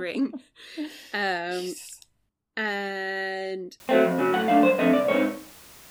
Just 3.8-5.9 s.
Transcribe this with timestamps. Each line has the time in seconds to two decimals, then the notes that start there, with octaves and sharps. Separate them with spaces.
3.89 F#3 A3 C4
4.04 F2
4.18 C#3 F#3
4.33 A2 F#5
4.48 F#3 A3 D4 F5
4.63 G2 C5
4.79 D3 F3 A3 C4 D#5
4.93 C2 D5
5.08 B2 G#3 C4 D#4 C#5